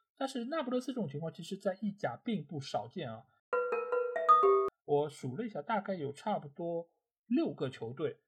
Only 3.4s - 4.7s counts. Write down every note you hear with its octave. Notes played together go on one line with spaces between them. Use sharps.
B4
A#4
B4
E5
D#6
G4